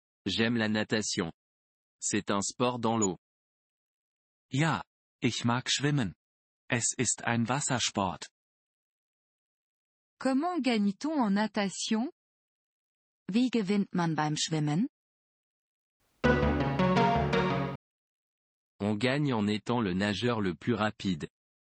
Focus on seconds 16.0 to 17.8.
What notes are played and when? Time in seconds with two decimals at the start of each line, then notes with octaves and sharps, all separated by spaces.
16.24 D2 B3 B4
16.42 D2
16.60 C#3
16.79 F#3
16.96 C#3 A#3 A#4
17.15 D2
17.33 F#3 A#3 A#4
17.50 C#3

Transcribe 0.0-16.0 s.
J'aime la natation. C'est un sport dans l'eau. Ja, ich mag schwimmen. Es ist ein Wassersport. Comment gagne-t-on en natation? Wie gewinnt man beim Schwimmen?